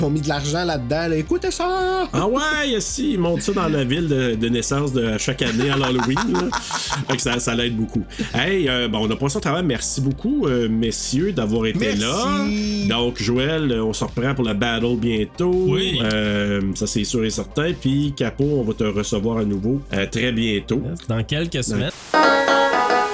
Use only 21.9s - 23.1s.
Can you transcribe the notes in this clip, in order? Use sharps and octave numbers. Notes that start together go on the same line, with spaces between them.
D#4
C#4 A#4
C#4
B3 G#4
B3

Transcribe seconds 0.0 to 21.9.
ont mis de l'argent là-dedans. Là. Écoutez ça! Ah ouais, si, ils montent ça dans la ville de, de naissance de chaque année à l'Halloween. là. Fait que ça, ça l'aide beaucoup. Hey, euh, bon, on a passé au travail. Merci beaucoup, euh, messieurs, d'avoir été Merci. là. Donc, Joël, euh, on se reprend pour la battle bientôt. Oui. Euh, ça, c'est sûr et certain. Puis, Capo, on va te recevoir à nouveau euh, très bientôt. Dans quelques semaines.